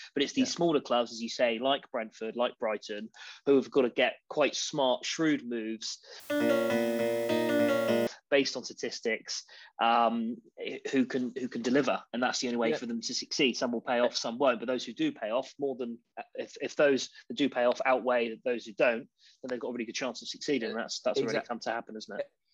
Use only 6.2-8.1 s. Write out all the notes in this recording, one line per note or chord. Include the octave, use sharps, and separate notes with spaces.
D4
A#2
C#4
A#2 B3
A#2
A#2 D#4
D4
A#2
C#4
A#2 G#3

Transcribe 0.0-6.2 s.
But it's these Yeah. smaller clubs, as you say, like Brentford, like Brighton, who have got to get quite smart, shrewd moves